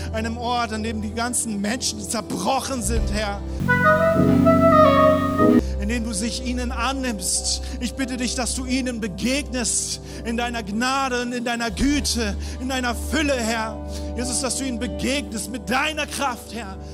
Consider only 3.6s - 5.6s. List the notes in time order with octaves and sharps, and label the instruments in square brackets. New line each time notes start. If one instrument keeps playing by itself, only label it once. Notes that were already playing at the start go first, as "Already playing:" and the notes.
Already playing: [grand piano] F#1 F#2 E3
[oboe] B4
D#5
E5
[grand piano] F#2 C#3 E3 B3 E4
[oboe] E5
E5
D#5
C#5
D#5
[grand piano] A#2 G#3 B3 D#4 [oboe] D#5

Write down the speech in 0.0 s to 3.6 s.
einem Ort, an dem die ganzen Menschen zerbrochen sind, Herr,